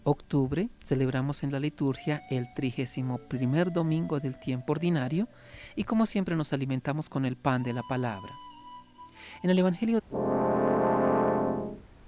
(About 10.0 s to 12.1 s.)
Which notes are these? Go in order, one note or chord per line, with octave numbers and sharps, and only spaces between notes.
F2 C3 G#3 A3 D4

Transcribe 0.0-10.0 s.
octubre, celebramos en la liturgia el 31 primer domingo del tiempo ordinario y como siempre nos alimentamos con el pan de la palabra. En el Evangelio